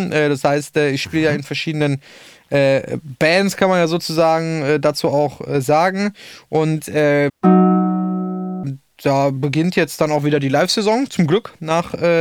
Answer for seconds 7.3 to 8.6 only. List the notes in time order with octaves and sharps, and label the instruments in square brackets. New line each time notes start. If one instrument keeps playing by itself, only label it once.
[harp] F#3 D#4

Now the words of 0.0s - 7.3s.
Äh, das heißt, äh, ich spiele ja in verschiedenen äh, Bands, kann man ja sozusagen dazu auch sagen. Und